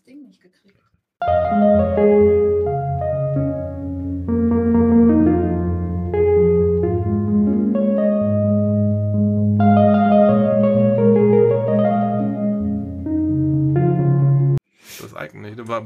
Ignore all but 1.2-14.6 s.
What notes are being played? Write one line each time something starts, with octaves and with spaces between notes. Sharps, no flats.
F5
F2 D#5
F5
G#3
D#5
F2 C#5
G#3 G#4
F2
F2
C#3 F5
F2
D#5
C#3
F2 C#4
F2
F2
F2
F2 A#3
F2 A#3
F2 A#3
A#3
F2
D#4
F2
F4
F3
F2
F2
F2 G#4
F3
F2
G#2 F4
G#3
G#3
C#4
G#3 A#3
G#3 C#5
G#3 D#5
G#2
G#3
G#2
G#2
G#3
G#2
G#3 F5
D#5
G#3
F5
G#3
D#5
A#2 C#5
G#3
C#5
A#2
G#3 A#4
G#4
A#2
A#4
A#2
C#5
G#3 D#5
D#5
F5
G#3
D#5
A#2
C#4
G#3
F2
F2
F2 D#4
C#3
C#3
F3 F4
C#3
C#3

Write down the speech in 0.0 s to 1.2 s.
Ding nicht gekriegt.